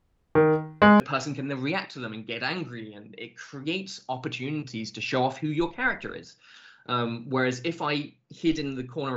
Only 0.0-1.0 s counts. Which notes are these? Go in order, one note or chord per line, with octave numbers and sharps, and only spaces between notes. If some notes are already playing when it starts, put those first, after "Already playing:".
D#3
G#3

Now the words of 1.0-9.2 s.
person can then react to them and get angry, and it creates opportunities to show off who your character is. Um, whereas if I hid in the corner